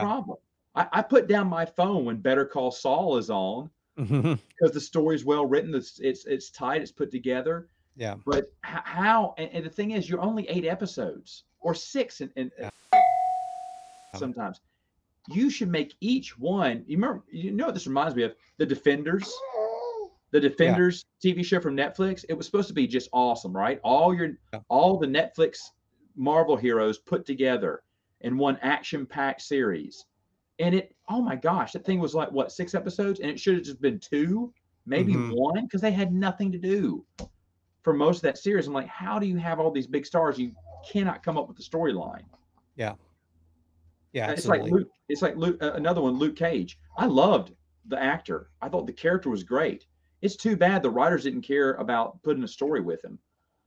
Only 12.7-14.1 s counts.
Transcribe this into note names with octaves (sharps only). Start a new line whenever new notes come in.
F5 F#5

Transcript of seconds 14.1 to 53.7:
sometimes you should make each one. You remember? You know what this reminds me of? The Defenders. The Defenders TV show from Netflix. It was supposed to be just awesome, right? All your Yeah. all the Netflix Marvel heroes put together in one action-packed series. And it, oh my gosh, that thing was like what six episodes, and it should have just been two, maybe Mhm. one, because they had nothing to do for most of that series. I'm like, how do you have all these big stars? You cannot come up with the storyline. yeah. Yeah. It's like Luke. It's like Luke. Uh, another one, Luke Cage. I loved the actor. I thought the character was great. It's too bad the writers didn't care about putting a story with him